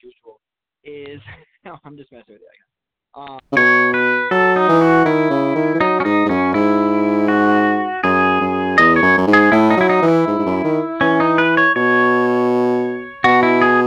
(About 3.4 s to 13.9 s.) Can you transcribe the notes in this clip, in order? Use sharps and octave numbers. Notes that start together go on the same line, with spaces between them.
C#3
B2 C#5
B4
F#3 A4
D#4
E3
F#4
D#3 E4
C#3
D#3
E3
F#3 D#4
C#4
G#2 D#4
G#2
F#2 C#4
G#2 E4
F#4
F#2 G#4
F#2
E2 D#5
C#5
F#2
F#2
G#2
G#4
A2 E4
D#4
F#3 E4
D#4
E3
E4
G#2
G#2
F#2
D#3
E3 C#4
D#4
B4
C#5
B2 C#5
B2 F#4
E4
G#4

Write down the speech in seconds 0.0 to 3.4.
usual, is no, I'm just messing with you, Icon.